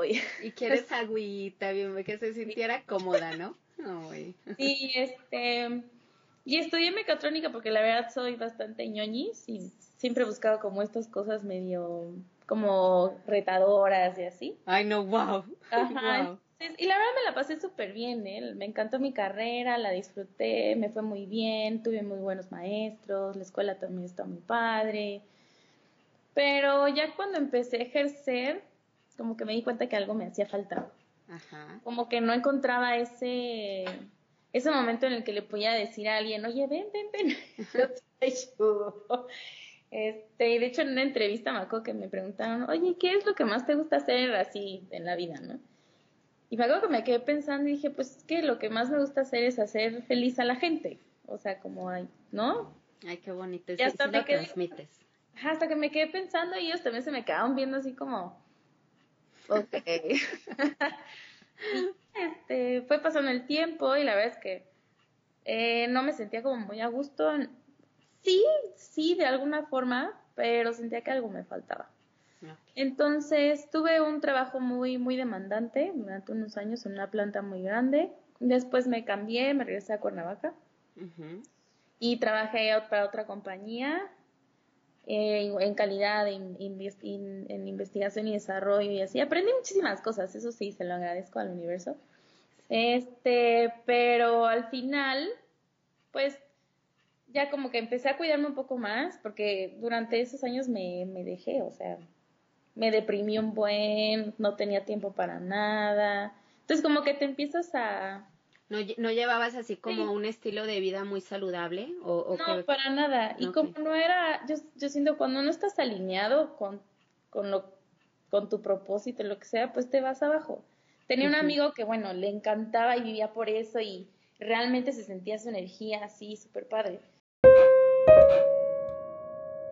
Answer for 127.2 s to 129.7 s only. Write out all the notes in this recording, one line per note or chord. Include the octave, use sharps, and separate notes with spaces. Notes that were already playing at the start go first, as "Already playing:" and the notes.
C5
D#5
C#5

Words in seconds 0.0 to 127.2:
Y, y quieres agüita, bien, que se sintiera cómoda, ¿no? Sí, este, y estudié mecatrónica porque la verdad soy bastante ñoñis y siempre he buscado como estas cosas medio como retadoras y así. Ay, no, wow. Ajá. Y la verdad me la pasé súper bien, ¿eh? me encantó mi carrera, la disfruté, me fue muy bien, tuve muy buenos maestros, la escuela también está muy padre. Pero ya cuando empecé a ejercer, como que me di cuenta que algo me hacía falta. Ajá. Como que no encontraba ese, ese momento en el que le podía decir a alguien, oye, ven, ven, ven, Este, y de hecho en una entrevista me acuerdo que me preguntaron, oye, ¿qué es lo que más te gusta hacer así en la vida, no? Y me acuerdo que me quedé pensando y dije, pues que lo que más me gusta hacer es hacer feliz a la gente. O sea, como hay, ¿no? Ay, qué bonito. Y hasta me quedé, transmites. Hasta que me quedé pensando y ellos también se me quedaban viendo así como, ok. este, fue pasando el tiempo y la verdad es que eh, no me sentía como muy a gusto. Sí, sí, de alguna forma, pero sentía que algo me faltaba. Entonces tuve un trabajo muy, muy demandante durante unos años en una planta muy grande. Después me cambié, me regresé a Cuernavaca y trabajé para otra compañía eh, en calidad, en, en, investigación y desarrollo y así. Aprendí muchísimas cosas, eso sí, se lo agradezco al universo. Este, pero al final, pues ya como que empecé a cuidarme un poco más porque durante esos años me, me dejé, o sea, me deprimí un buen, no tenía tiempo para nada. Entonces como que te empiezas a... ¿No, no llevabas así como un estilo de vida muy saludable? O, no, para nada. Y como no era, yo, yo siento cuando no estás alineado con, con, lo, con tu propósito, lo que sea, pues te vas abajo. Tenía un amigo que, bueno, le encantaba y vivía por eso y realmente se sentía su energía así, súper padre.